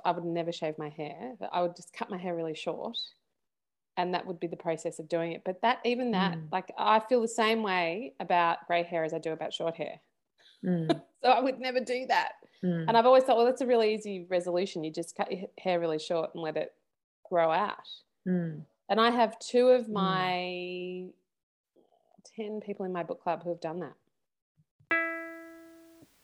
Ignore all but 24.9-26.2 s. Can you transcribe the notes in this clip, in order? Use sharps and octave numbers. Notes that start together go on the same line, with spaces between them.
E4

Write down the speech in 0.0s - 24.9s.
i would never shave my hair but i would just cut my hair really short and that would be the process of doing it but that even that mm. like i feel the same way about gray hair as i do about short hair mm. so i would never do that mm. and i've always thought well that's a really easy resolution you just cut your hair really short and let it grow out mm. and i have two of mm. my 10 people in my book club who have done that